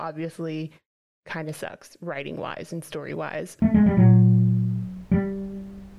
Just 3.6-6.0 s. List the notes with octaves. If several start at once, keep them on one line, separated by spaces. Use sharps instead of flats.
A3
G#3
G3
A#2 F#3
G3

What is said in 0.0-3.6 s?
obviously kind of sucks writing wise and story wise.